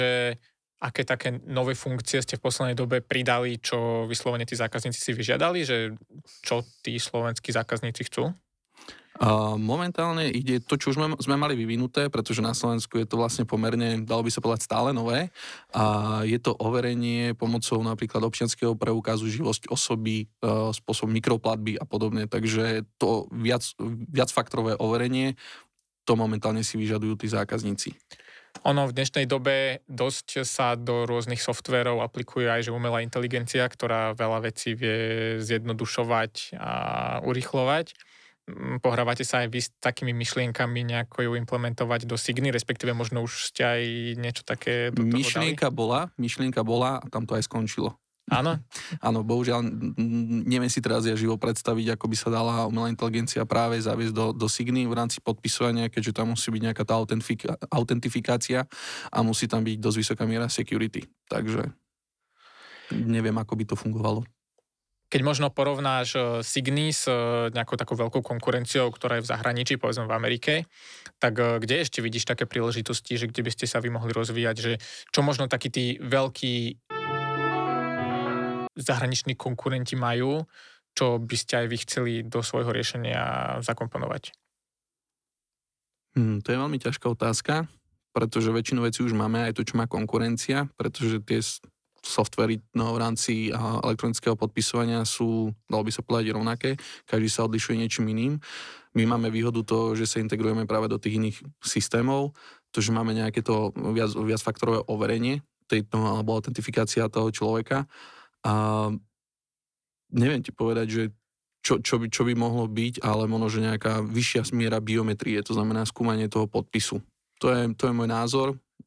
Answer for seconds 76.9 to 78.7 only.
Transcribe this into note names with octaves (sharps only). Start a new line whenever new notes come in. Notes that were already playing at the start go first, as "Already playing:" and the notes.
Already playing: C#3 F#3 E4 A4
C#3
E4 A4
F#4
B3 E4
E4
B2 B3
C#4
B3 E4
F#4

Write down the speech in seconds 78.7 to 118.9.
zahraniční konkurenti majú, čo by ste aj vy chceli do svojho riešenia zakomponovať? Hm, to je veľmi ťažká otázka, pretože väčšinu vecí už máme, aj to, čo má konkurencia, pretože tie softvery no, v rámci elektronického podpisovania sú, dalo by sa povedať, rovnaké. Každý sa odlišuje niečím iným. My máme výhodu to, že sa integrujeme práve do tých iných systémov, to, že máme nejaké to viac, viacfaktorové overenie tejto, alebo autentifikácia toho človeka. A neviem ti povedať, že čo, čo, by, čo by mohlo byť, ale možno, že nejaká vyššia miera biometrie, to znamená skúmanie toho podpisu. To je, to je môj názor,